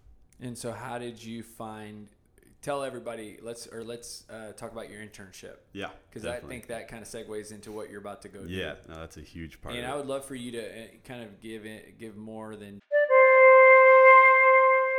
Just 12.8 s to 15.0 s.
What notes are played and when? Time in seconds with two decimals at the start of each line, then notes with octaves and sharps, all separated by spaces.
12.92 D5
13.09 C5